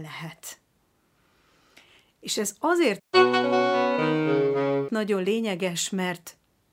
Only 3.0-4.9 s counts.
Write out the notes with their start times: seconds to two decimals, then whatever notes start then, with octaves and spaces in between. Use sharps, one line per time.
3.14 B2 F#4
3.33 F#4
3.42 C#4
3.52 F#4
3.70 B3
3.98 D#3
4.26 C#3
4.54 C#3